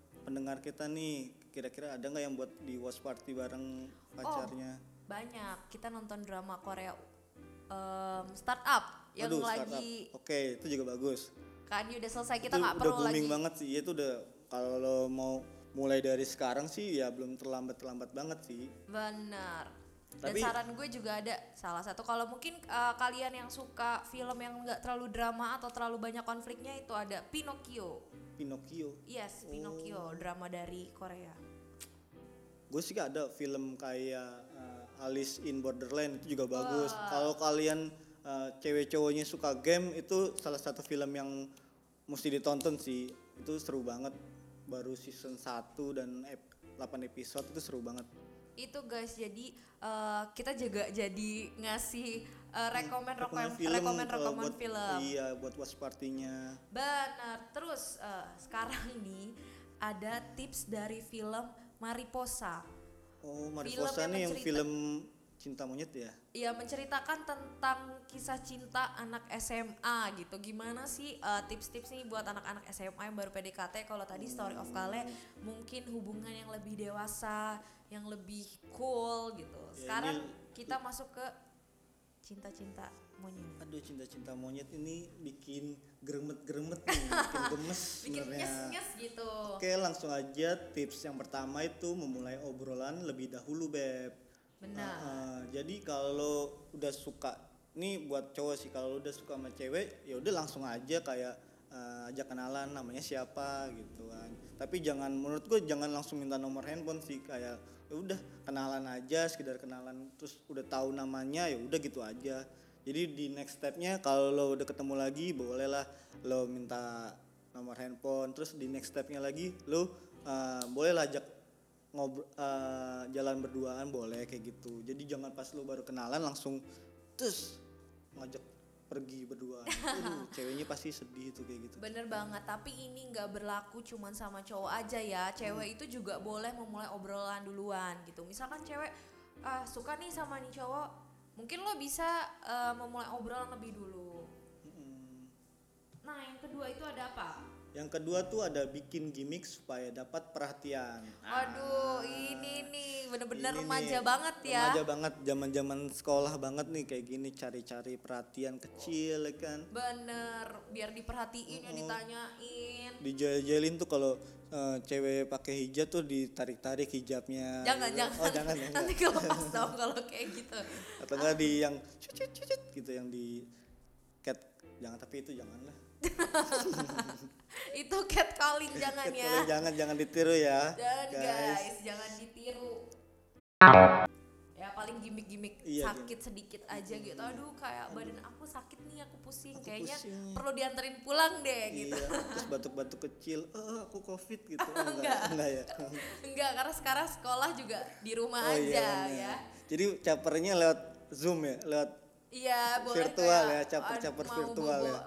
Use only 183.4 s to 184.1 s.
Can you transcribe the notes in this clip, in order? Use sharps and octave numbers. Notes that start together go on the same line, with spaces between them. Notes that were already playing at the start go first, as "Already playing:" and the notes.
F#3
C3
F#2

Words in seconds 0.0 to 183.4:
pendengar kita nih kira-kira ada nggak yang buat di watch party bareng pacarnya Banyak. Kita nonton drama Korea em, startup yang Aduh, startup. lagi oke itu juga bagus kan udah selesai kita nggak udah perlu booming lagi. banget sih itu udah kalau mau mulai dari sekarang sih ya belum terlambat terlambat banget sih Benar. Dan Tapi- saran gue juga ada. Salah satu kalau mungkin uh, kalian yang suka film yang nggak terlalu drama atau terlalu banyak konfliknya itu ada Pinocchio. Pinocchio. Yes, Oh. Pinocchio drama dari Korea. gue sih ada film kayak uh, Alice in Borderland itu juga bagus. Kalau kalian uh, cewek cowoknya suka game itu salah satu film yang mesti ditonton sih. Itu seru banget. Baru season 1 dan ep- 8 episode itu seru banget Itu guys, jadi uh, kita juga jadi ngasih uh, rekomen rekomen Rekomen film rekomen kalau rekomen buat- film. iya buat watch partinya Benar. Terus uh, sekarang nih ada tips dari film Mariposa. oh Film Mariposa yang nih yang mencerita- film cinta monyet ya Iya menceritakan tentang kisah cinta anak SMA gitu. Gimana sih uh, tips-tips nih buat anak-anak SMA yang baru PDKT? Kalau tadi Story of Kale mungkin hubungan yang lebih dewasa, yang lebih cool gitu. Ya, Sekarang ini- kita masuk ke cinta-cinta monyet. aduh cinta-cinta monyet ini bikin geremet-geremet nih bikin gemes Bikin nyes-nyes gitu. Oke langsung aja tips yang pertama itu memulai obrolan lebih dahulu beb. Benar. Uh, jadi kalau udah suka, nih buat cowok sih kalau udah suka sama cewek ya udah langsung aja kayak uh, ajak kenalan namanya siapa gitu kan. Tapi jangan menurut gue jangan langsung minta nomor handphone sih kayak ya udah kenalan aja sekedar kenalan terus udah tahu namanya ya udah gitu aja. Jadi di next stepnya kalau lo udah ketemu lagi bolehlah lo minta nomor handphone terus di next stepnya lagi lo uh, boleh lah ajak ngobrol jalan berduaan boleh kayak gitu jadi jangan pas lo baru kenalan langsung terus ngajak pergi berduaan Aduh, ceweknya pasti sedih tuh kayak gitu Bener banget, tapi ini nggak berlaku cuman sama cowok aja ya. Cewek itu juga boleh memulai obrolan duluan gitu. Misalkan cewek ah, suka nih sama nih cowok, mungkin lo bisa eh, memulai obrolan lebih dulu. Mm-mm. Nah, yang kedua itu ada apa? Yang kedua tuh ada bikin gimmick supaya dapat perhatian Waduh, ini nih bener-bener Ini remaja nih, banget ya. remaja banget zaman zaman sekolah banget nih kayak gini cari-cari perhatian kecil ya kan Bener, biar diperhatiin ya ditanyain. dijelin tuh kalau eh, cewek pakai hijab tuh ditarik-tarik hijabnya Jangan, gitu. jangan. oh jangan. Nanti kelepas dong kalau kayak gitu. atau enggak di yang cucut cucut gitu yang di cat jangan tapi itu jangan lah itu catcalling jangan ya. jangan jangan ditiru ya Jangan guys. jangan ditiru.